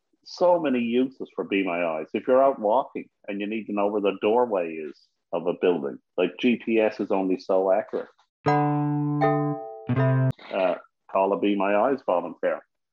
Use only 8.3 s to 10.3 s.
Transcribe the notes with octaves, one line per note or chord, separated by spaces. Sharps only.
D3 A4 D5 F#5 B5
F#4 A4 E5 G5
B2
C3 F#4 A4 E5 B5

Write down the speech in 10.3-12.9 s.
uh, call a Be My Eyes volunteer